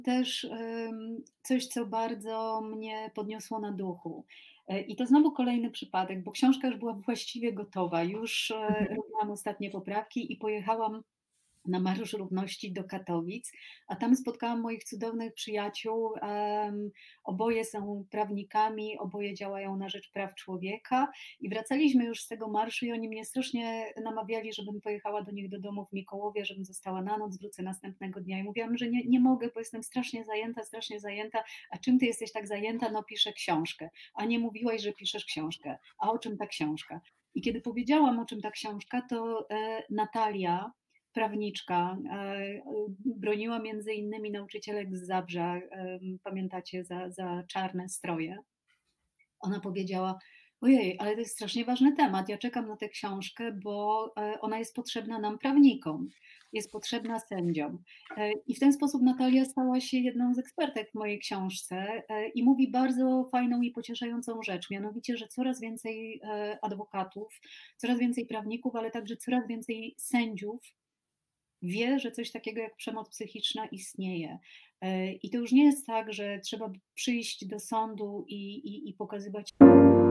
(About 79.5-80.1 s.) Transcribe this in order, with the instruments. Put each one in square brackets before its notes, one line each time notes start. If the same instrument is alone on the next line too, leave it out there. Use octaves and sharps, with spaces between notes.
[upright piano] G2 F3 A#3 F4 [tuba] C#4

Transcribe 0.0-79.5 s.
też coś, co bardzo mnie podniosło na duchu. E, I to znowu kolejny przypadek, bo książka już była właściwie gotowa. Już e, mhm. robiłam ostatnie poprawki i pojechałam na Marsz Równości do Katowic, a tam spotkałam moich cudownych przyjaciół. Oboje są prawnikami, oboje działają na rzecz praw człowieka i wracaliśmy już z tego marszu i oni mnie strasznie namawiali, żebym pojechała do nich do domu w Mikołowie, żebym została na noc, wrócę następnego dnia i mówiłam, że nie, nie mogę, bo jestem strasznie zajęta, strasznie zajęta, a czym ty jesteś tak zajęta? No piszę książkę, a nie mówiłaś, że piszesz książkę, a o czym ta książka? I kiedy powiedziałam, o czym ta książka, to e, Natalia, prawniczka, e, broniła między innymi nauczycielek z Zabrza, e, pamiętacie, za, za czarne stroje. ona powiedziała: Ojej, ale to jest strasznie ważny temat. Ja czekam na tę książkę, bo e, ona jest potrzebna nam, prawnikom, jest potrzebna sędziom. E, I w ten sposób Natalia stała się jedną z ekspertek w mojej książce e, i mówi bardzo fajną i pocieszającą rzecz, mianowicie, że coraz więcej adwokatów, coraz więcej prawników, ale także coraz więcej sędziów wie, że coś takiego jak przemoc psychiczna istnieje. E, I to już nie jest tak, że trzeba przyjść do sądu i, i, i pokazywać